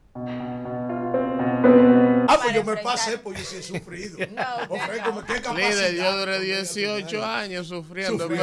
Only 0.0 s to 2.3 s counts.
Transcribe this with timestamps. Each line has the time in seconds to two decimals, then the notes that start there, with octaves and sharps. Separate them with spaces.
0.15 B2
0.40 B2
0.65 B2
0.89 F4
1.14 C4
1.39 B2
1.64 B3 C4
1.89 B2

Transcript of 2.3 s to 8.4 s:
Ah, pues yo me enfrentar- pasé, pues yo sí he sufrido. No, no. ¿qué capacidad? Líder, yo duré 18 años sufriendo, Sufriendo.